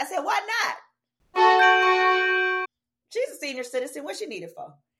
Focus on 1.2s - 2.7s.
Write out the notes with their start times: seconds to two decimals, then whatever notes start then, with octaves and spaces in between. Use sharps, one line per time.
1.36 F#4 A4 C#6
1.59 G6 D7 F#7
1.83 F#4 C#6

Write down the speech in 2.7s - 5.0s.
She's a senior citizen. What she need it for?